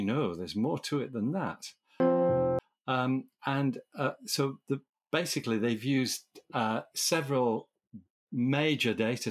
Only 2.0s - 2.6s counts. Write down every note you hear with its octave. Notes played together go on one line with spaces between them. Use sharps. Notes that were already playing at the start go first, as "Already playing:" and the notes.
Already playing: F3 C4
F1